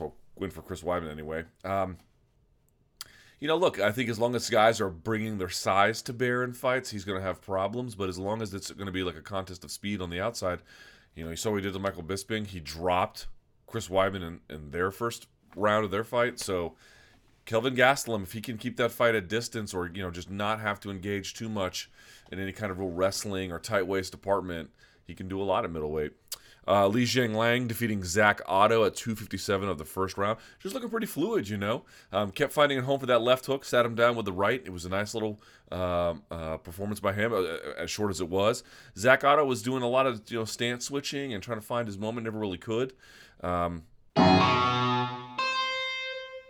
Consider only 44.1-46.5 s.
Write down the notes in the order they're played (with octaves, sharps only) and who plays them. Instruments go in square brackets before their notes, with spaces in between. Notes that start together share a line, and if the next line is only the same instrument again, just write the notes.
[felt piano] G#1 F#2 A#5 [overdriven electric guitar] G#4
[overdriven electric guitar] B2 [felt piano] C#6
[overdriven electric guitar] C5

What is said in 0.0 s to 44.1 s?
Well, win for Chris Weidman anyway. Um, you know, look, I think as long as guys are bringing their size to bear in fights, he's going to have problems. But as long as it's going to be like a contest of speed on the outside, you know, you saw what he did to Michael Bisping. He dropped Chris Weidman in, in their first round of their fight. So Kelvin Gastelum, if he can keep that fight at distance or, you know, just not have to engage too much in any kind of real wrestling or tight waist department, he can do a lot at middleweight. Uh, Li Jingliang defeating Zach Otto at 257 of the first round. Just looking pretty fluid, you know. Um, kept finding it home for that left hook, sat him down with the right. It was a nice little um, uh, performance by him, uh, as short as it was. Zach Otto was doing a lot of you know stance switching and trying to find his moment, never really could. Um,